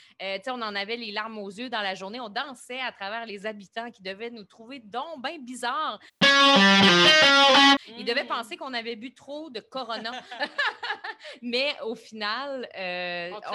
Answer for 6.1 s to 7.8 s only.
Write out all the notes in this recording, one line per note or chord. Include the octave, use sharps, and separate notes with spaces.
C#4
G3
G3
F3
D#4
C#4
C4
C#4